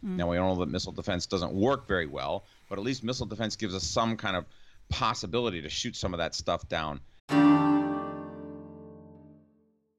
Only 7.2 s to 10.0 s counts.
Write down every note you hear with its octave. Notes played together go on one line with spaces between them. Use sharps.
F2 D#3 A3 D4 G4